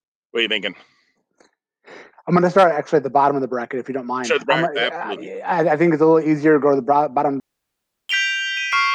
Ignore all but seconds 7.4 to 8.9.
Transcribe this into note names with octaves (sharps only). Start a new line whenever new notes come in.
G6 B6 D7 F7 G7
D#7
C#6 F6 C7 D7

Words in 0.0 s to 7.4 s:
What are you thinking? I'm going to start actually at the bottom of the bracket, if you don't mind. Sure, bracket, I, I, think it's a little easier to go to the bottom the